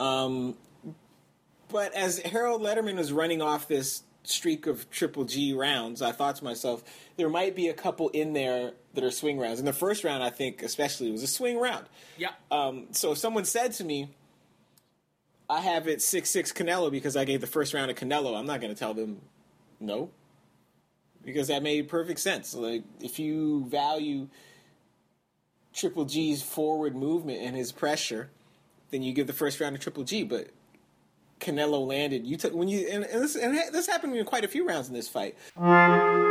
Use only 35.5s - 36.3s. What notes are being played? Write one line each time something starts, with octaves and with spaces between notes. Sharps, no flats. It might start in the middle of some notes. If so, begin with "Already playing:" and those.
F3
F4
G#4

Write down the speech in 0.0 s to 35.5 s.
Um, but as Harold Lederman was running off this streak of Triple G rounds, I thought to myself, there might be a couple in there that are swing rounds. And the first round, I think, especially, was a swing round. Yeah. Um, so if someone said to me, I have it 6 6 Canelo because I gave the first round to Canelo, I'm not going to tell them no. Because that made perfect sense. Like, if you value Triple G's forward movement and his pressure, then you give the first round to Triple G. But Canelo landed. You took when you and, and, this, and this happened in quite a few rounds in this fight.